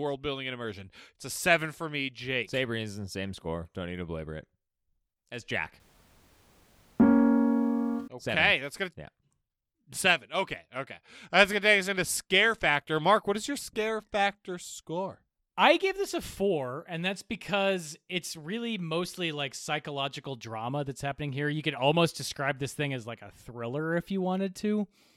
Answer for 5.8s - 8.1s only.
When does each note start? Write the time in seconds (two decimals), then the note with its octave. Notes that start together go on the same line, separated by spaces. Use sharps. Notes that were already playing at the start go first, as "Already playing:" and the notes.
7.00 A#3 C#4